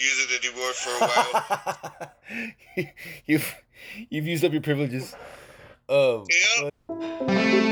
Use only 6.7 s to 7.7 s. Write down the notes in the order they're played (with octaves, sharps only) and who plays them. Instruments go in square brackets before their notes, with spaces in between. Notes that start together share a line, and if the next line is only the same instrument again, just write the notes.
[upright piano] E4
C4
[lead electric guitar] G3
A3
[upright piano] G3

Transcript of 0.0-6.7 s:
use it anymore for a while. you've you've used up your privileges. Um, Yeah,